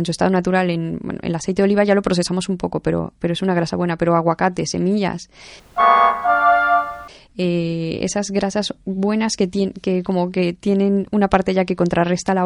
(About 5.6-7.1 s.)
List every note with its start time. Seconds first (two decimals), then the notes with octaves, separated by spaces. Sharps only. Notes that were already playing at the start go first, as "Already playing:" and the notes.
5.78 G3 G#3 A#3 B3 F5 C#6
6.25 D4 D5 F5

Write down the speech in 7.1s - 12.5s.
eh, esas grasas buenas que, que como que tienen una parte ya que contrarresta la